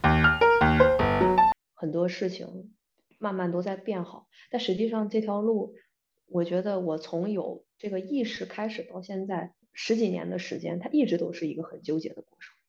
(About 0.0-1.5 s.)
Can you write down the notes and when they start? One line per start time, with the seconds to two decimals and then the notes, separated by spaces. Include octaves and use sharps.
0.04 D#2
0.24 F6
0.41 A#4
0.61 D#2
0.80 C5
0.99 G1
1.21 F#3
1.38 A5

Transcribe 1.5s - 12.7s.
很多事情慢慢都在变好，但实际上这条路，我觉得我从有这个意识开始到现在。十几年的时间，它一直都是一个很纠结的过程。